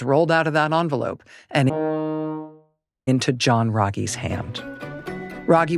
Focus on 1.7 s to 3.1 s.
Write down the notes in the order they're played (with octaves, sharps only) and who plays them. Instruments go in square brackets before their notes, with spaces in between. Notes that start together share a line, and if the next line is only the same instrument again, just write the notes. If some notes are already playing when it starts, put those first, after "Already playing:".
Already playing: [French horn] D#3